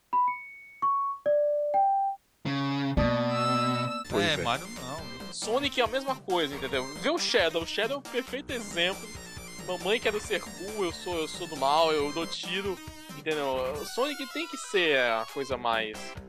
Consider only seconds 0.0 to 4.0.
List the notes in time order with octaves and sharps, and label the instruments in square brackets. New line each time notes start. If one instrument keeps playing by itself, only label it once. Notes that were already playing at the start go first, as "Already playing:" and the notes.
[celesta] B5
C#7
C#6
D5
G5
[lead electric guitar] C#3
[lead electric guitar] B2 [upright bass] A#3 B3 [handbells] D5 A5 D#6
[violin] E6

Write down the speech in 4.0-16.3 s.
Pois é, é. Mario não. Sonic é a mesma coisa, entendeu? Vê o Shadow, o Shadow é o perfeito exemplo. Mamãe quer ser cool, eu sou, eu sou do mal, eu dou tiro, entendeu? O Sonic tem que ser a coisa mais.